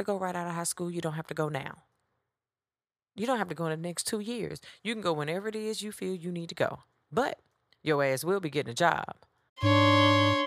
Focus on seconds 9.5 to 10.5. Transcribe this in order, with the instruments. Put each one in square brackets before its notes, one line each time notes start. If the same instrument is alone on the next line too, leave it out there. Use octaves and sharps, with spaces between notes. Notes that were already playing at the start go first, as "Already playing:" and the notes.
[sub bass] G#2 [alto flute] D4 [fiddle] C#5 [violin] C6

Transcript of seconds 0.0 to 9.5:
to go right out of high school. You don't have to go now. You don't have to go in the next two years. You can go whenever it is you feel you need to go. But your ass will be getting a job.